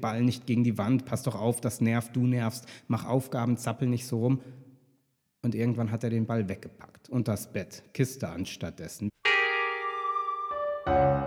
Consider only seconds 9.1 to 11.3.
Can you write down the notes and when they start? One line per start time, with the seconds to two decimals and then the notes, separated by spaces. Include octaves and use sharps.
9.25 G4 G#4 A#4 D6
10.51 D5
10.87 C#2 C#5 F#5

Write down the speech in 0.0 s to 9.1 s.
Ball, nicht gegen die Wand, pass doch auf, das nervt, du nervst, mach Aufgaben, zappel nicht so rum. Und irgendwann hat er den Ball weggepackt. Und das Bett, Kiste anstattdessen.